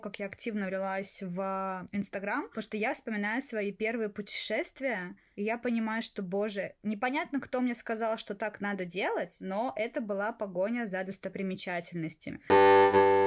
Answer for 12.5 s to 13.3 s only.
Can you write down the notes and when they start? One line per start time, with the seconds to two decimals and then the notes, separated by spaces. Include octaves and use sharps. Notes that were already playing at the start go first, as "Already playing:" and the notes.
Already playing: G2
12.92 G2